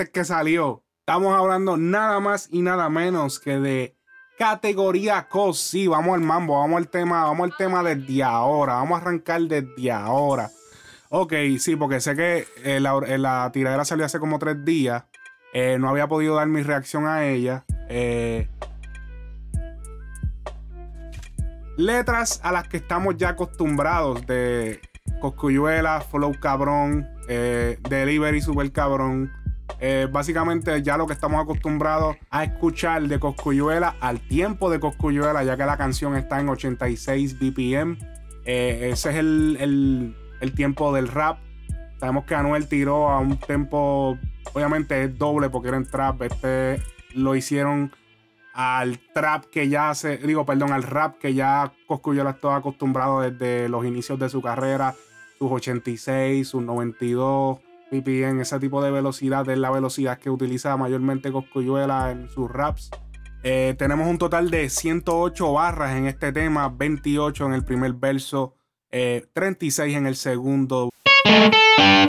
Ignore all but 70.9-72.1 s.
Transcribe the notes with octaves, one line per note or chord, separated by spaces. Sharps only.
C#5
G#3 A3
A4
D4 G5